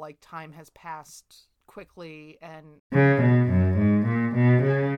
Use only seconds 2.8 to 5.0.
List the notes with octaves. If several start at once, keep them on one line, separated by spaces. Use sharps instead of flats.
C#3
B2
F#2
G#2
A#2
B2
C#3